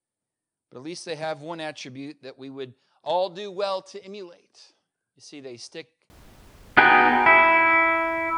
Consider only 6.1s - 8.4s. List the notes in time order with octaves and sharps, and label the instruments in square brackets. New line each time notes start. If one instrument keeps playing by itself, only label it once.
[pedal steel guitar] B3 D#4 F#4 G#4 G5
E4